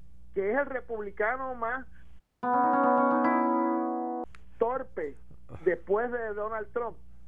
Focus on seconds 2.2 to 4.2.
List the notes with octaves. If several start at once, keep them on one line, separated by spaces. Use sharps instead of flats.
B3
C#4
D#4
C#4
B3
C#4
D#4
E4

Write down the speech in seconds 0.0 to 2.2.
que es el republicano más